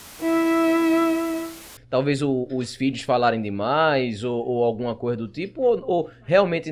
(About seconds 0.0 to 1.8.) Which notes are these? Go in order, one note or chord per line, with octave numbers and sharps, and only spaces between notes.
E4 E5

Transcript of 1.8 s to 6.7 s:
Talvez o- os filhos falarem demais ou, ou alguma coisa do tipo, ou, ou realmente